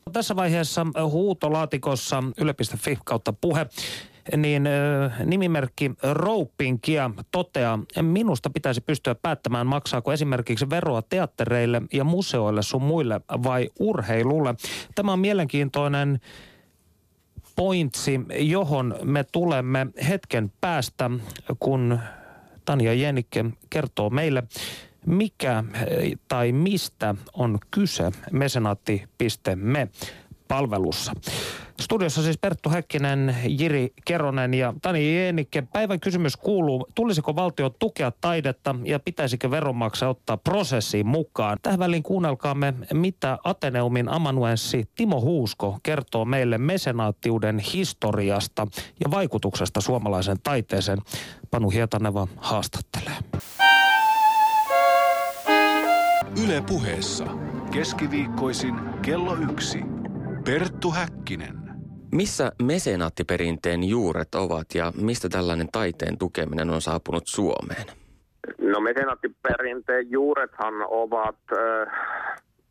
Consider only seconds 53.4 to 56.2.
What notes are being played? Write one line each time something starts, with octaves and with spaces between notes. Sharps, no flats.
G5 A#5
A5
C#5 F5
D#4 G#4
F5